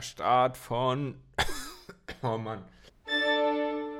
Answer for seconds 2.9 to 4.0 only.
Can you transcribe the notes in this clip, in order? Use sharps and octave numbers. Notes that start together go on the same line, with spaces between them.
D4 A4 A6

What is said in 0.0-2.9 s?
Start von. oh Mann.